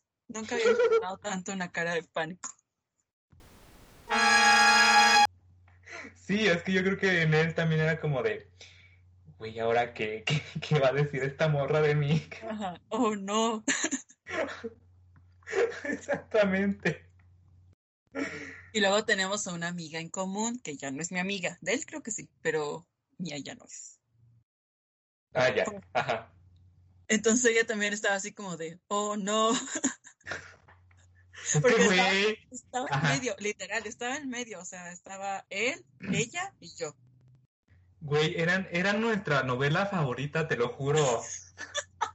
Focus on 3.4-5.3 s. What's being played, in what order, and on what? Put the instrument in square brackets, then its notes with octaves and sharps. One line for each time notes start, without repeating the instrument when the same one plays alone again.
[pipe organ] A3 A#3 A#4 [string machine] G#5 G#6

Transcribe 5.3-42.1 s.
Sí, es que yo creo que en él también era como de, güey, ¿ahora qué, qué, qué va a decir esta morra de mí? Ajá. Oh, no. Exactamente. Y luego tenemos a una amiga en común, que ya no es mi amiga. De él creo que sí, pero mía ya no es. Ah, ya, ajá. Entonces ella también estaba así como de, oh, no. Porque que, estaba- Estaba en medio, literal, estaba en medio. O sea, estaba él, ella y yo. Güey, eran, eran nuestra novela favorita, te lo juro.